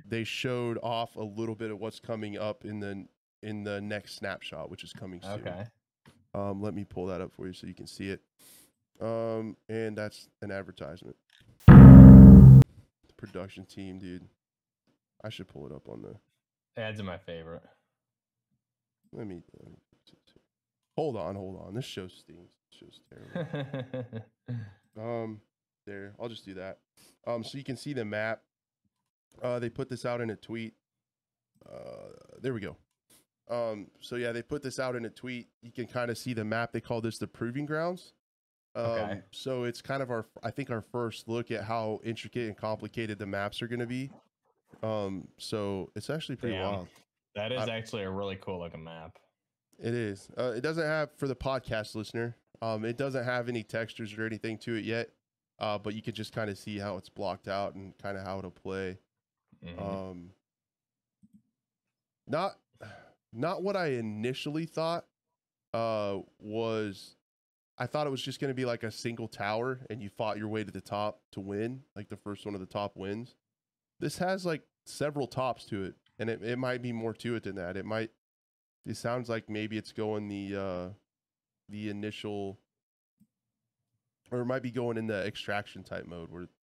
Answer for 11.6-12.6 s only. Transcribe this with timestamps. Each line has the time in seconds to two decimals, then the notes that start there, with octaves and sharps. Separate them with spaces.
11.68 F1 C2